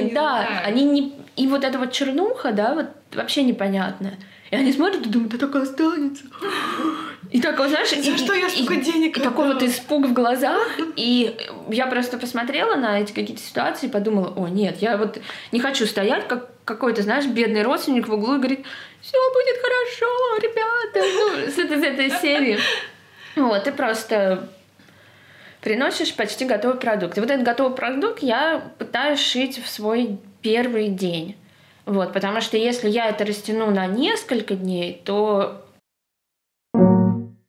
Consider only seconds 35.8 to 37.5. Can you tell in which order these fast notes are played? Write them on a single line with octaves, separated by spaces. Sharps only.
A#3 F#3 A2